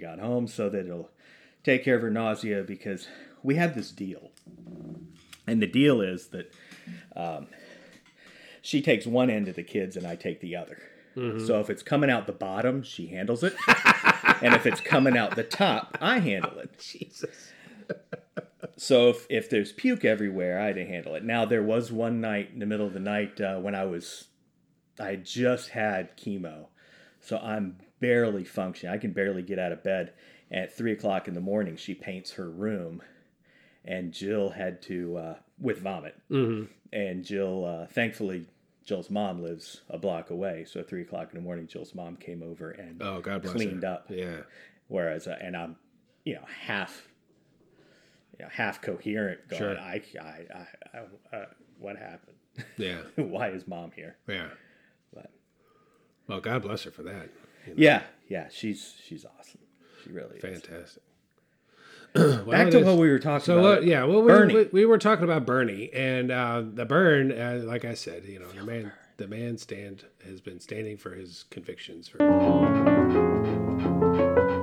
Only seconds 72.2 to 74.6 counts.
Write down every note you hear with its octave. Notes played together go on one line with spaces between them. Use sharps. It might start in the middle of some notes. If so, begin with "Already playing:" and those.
Already playing: D4
F#2
C#3 F3
A2 C#4
F3
D4
F2 F#4
F3 G#4
A2
F3
F2
C#3 F3
F2 A4
F3 C#5
F#2 B4